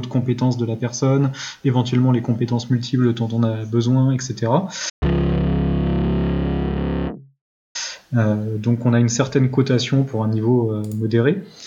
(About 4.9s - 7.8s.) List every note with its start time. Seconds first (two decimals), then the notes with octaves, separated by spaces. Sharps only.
5.03 C#2 F3